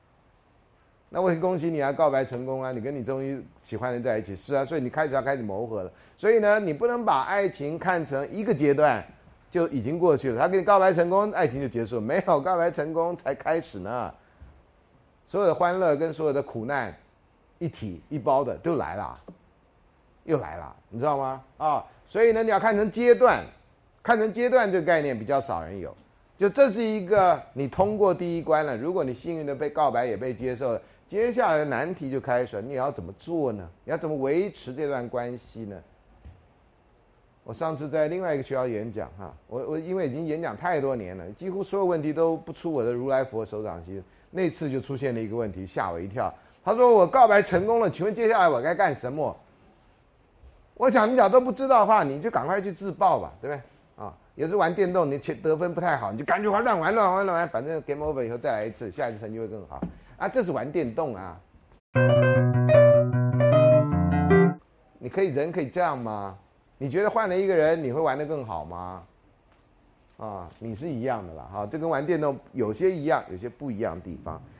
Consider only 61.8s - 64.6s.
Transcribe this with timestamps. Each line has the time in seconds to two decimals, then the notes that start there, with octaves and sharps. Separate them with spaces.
61.95 B2 C5
62.09 D5
62.16 B2
62.22 C5
62.35 B2
62.54 B2
62.69 D#5
62.73 B2 D5
62.94 B2
63.13 B2
63.33 B2
63.40 D5
63.52 D3 D#5
63.72 D3
63.92 F2
64.12 D3
64.30 F3 G4